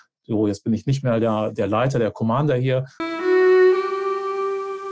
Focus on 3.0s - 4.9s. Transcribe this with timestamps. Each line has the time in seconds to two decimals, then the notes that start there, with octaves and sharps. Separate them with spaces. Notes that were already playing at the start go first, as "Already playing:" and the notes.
Already playing: E4
3.22 F#4
3.75 G4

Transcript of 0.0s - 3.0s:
So, jetzt bin ich nicht mehr der, der Leiter, der Commander hier.